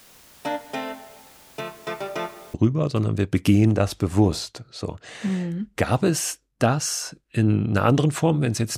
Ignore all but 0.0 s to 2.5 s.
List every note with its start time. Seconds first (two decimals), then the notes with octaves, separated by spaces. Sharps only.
0.45 A#3 D4
0.73 A3 C4
1.58 F3 A3
1.87 F3 A3
2.00 G3
2.15 F3 A3